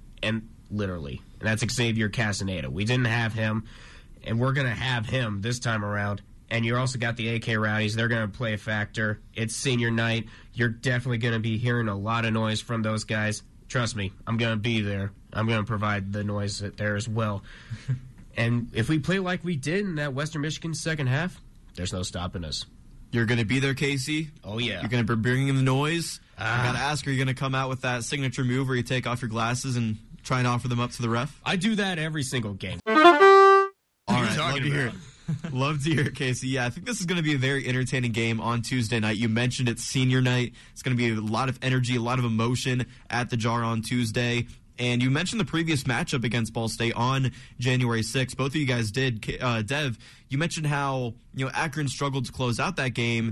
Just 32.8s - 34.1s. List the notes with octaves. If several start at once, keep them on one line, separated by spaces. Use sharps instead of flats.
A3
D#4
F4
D4
G4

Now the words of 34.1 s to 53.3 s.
All right, love to hear it. love to hear it, Casey. Yeah, I think this is going to be a very entertaining game on Tuesday night. You mentioned it's senior night. It's going to be a lot of energy, a lot of emotion at the jar on Tuesday. And you mentioned the previous matchup against Ball State on January 6th. Both of you guys did. Uh, Dev, you mentioned how you know Akron struggled to close out that game.